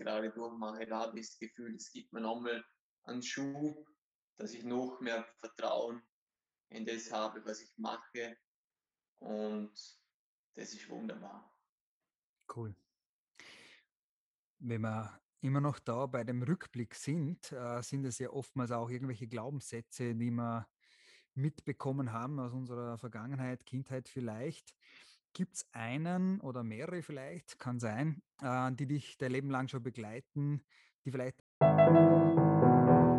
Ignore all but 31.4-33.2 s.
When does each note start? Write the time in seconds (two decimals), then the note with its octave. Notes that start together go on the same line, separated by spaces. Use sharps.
31.61 G#1 E5
31.78 E5
31.87 E3
31.95 E5
32.12 E3
32.37 G#1
32.62 B2
32.87 E2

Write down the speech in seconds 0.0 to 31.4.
gerade durchmache, da habe ich das Gefühl, es gibt mir nochmal einen Schub, dass ich noch mehr Vertrauen in das habe, was ich mache. Und das ist wunderbar. Cool. Wenn wir immer noch da bei dem Rückblick sind, äh, sind es ja oftmals auch irgendwelche Glaubenssätze, die wir mitbekommen haben aus unserer Vergangenheit, Kindheit vielleicht. Gibt es einen oder mehrere vielleicht, kann sein, äh, die dich dein Leben lang schon begleiten, die vielleicht